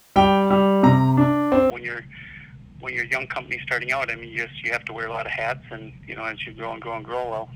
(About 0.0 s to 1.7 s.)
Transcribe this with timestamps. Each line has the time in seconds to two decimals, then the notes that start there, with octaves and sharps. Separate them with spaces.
0.16 G3 G5
0.50 G3
0.83 C3 A#5
1.17 D4
1.52 C4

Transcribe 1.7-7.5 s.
When you're when you're a young company starting out, I mean, you just you have to wear a lot of hats, and you know, as you grow and grow and grow, well,